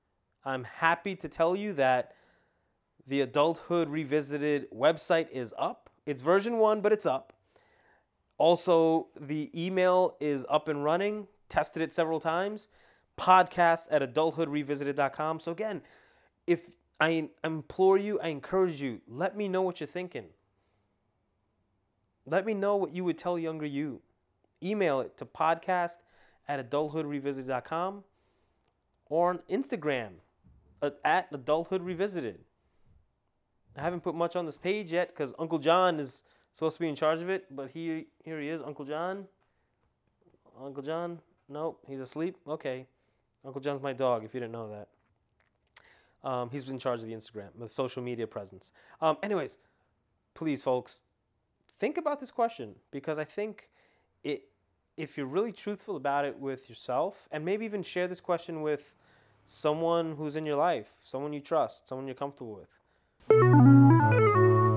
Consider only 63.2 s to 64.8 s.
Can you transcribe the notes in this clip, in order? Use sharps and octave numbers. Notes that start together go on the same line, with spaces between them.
B2 A4
F#4
D4
B3
C#4
E4
A2 D4
B4
A4
G#4
A2 F#4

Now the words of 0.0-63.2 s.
I'm happy to tell you that the Adulthood Revisited website is up. It's version one, but it's up. Also, the email is up and running. Tested it several times. Podcast at adulthoodrevisited.com. So, again, if I implore you, I encourage you, let me know what you're thinking. Let me know what you would tell younger you. Email it to podcast at adulthoodrevisited.com or on Instagram at adulthoodrevisited. I haven't put much on this page yet because Uncle John is supposed to be in charge of it, but here, here he is, Uncle John. Uncle John? Nope, he's asleep. Okay. Uncle John's my dog, if you didn't know that. Um, he's in charge of the Instagram, the social media presence. Um, anyways, please, folks, think about this question because I think it, if you're really truthful about it with yourself, and maybe even share this question with someone who's in your life, someone you trust, someone you're comfortable with.